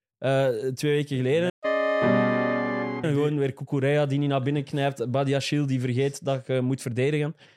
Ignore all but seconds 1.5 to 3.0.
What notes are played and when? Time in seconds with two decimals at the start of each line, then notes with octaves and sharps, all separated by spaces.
1.64 C#4 G#4 D5 D#5 C6
2.02 B2 G3